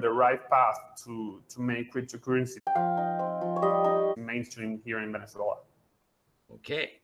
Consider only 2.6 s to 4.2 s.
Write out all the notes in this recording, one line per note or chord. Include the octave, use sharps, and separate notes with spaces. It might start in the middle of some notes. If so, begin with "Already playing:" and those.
G5
F3 F5
D#4
C4
F3
C#5
G3 D#5
D#4